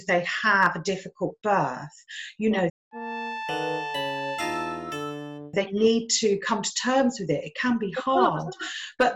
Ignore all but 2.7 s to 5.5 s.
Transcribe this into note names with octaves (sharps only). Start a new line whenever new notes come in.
A#3 A5
D3 D#3 B4
C#3 C#5 B5
E2 D#4 F4 F5 E6
D3 A4